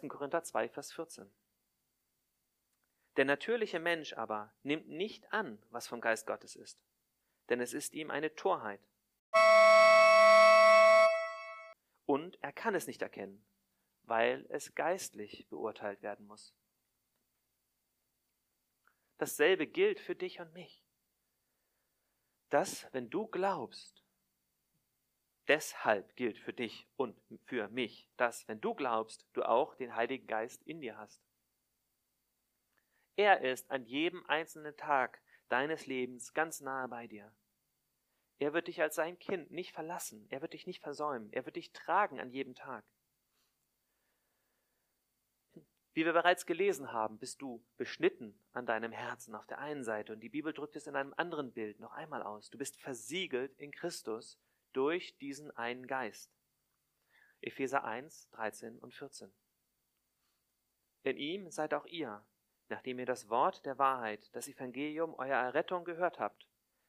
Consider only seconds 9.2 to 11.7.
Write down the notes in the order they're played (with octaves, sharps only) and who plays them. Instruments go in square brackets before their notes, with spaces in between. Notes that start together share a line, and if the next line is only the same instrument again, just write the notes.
[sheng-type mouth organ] E5 C#6